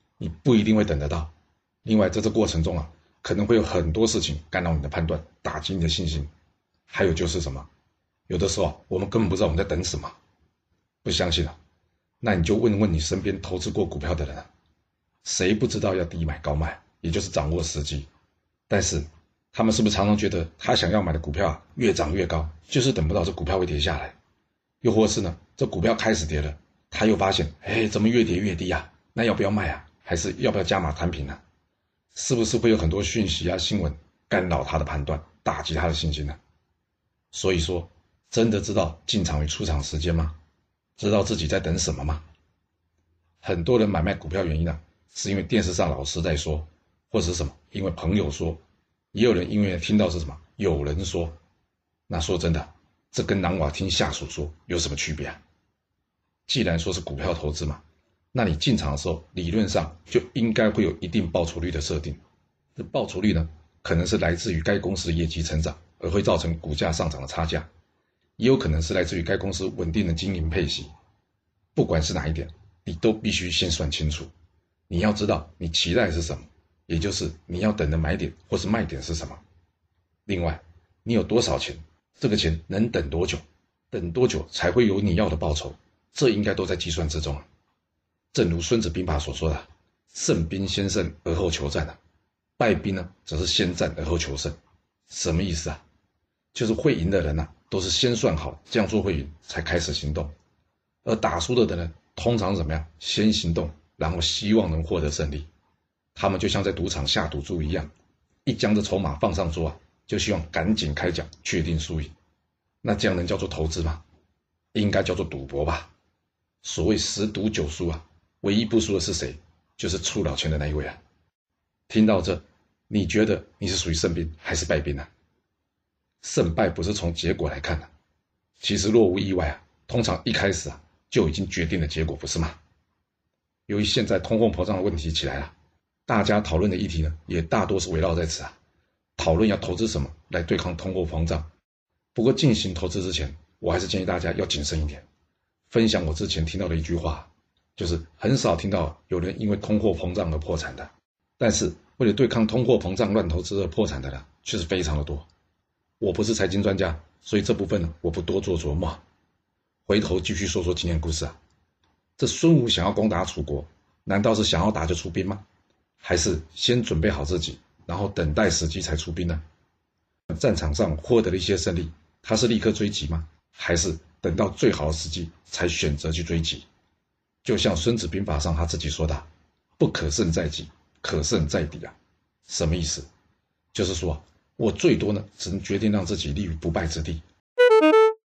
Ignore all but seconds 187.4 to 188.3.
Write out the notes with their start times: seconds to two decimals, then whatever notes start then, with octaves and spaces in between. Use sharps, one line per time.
187.59 B4
187.70 A4
187.81 D#4
187.92 A4